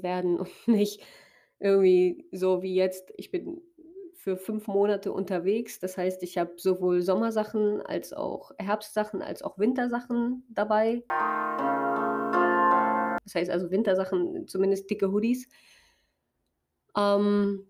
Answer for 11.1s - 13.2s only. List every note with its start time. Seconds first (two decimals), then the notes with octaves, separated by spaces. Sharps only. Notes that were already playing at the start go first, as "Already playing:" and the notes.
Already playing: D#3 D#4 F4
11.20 A3
11.58 C#3
11.96 A3
12.33 F3 A3 F4
12.71 A2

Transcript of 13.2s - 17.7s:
Das heißt also Wintersachen, zumindest dicke Hoodies. Ähm,